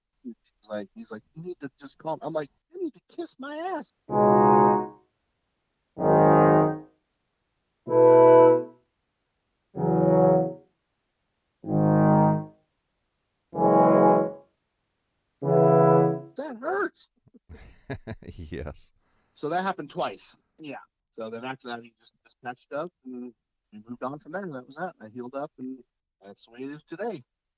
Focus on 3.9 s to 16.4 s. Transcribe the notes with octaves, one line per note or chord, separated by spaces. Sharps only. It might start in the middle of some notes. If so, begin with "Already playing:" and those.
C#2 B2 G#3 D#4 F#4
G#1 F#2 D#3 G#3 D#4
B2 A3 E4 B4
E2 C#3 F#3
G#1 G#2 D#3
F#1 F#2 E3 G#3 C#4
C#3 E3 B3 E4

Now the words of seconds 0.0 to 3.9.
he's like, he's like, you need to just calm. I'm like, need to kiss my ass.